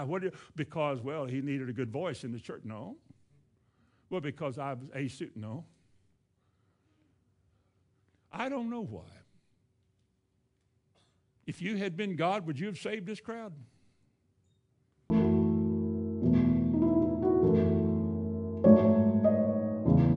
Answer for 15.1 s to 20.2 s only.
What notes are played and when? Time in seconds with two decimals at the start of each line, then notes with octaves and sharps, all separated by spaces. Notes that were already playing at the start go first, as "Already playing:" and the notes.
Already playing: F#2 E3 A3 E4
15.20 F#4
16.21 E2 B2 F#3 A3
16.73 D#4
16.82 E4
17.02 E4
17.22 F#4
17.42 F#2 E3 A3 A4
18.64 G#2 F#3 A3 C#5
19.24 D#5
19.85 E2 C#3 G#3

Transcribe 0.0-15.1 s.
What because, well, He needed a good voice in the church? No. Well, because I was a suit? No. I don't know why. If you had been God, would you have saved this crowd?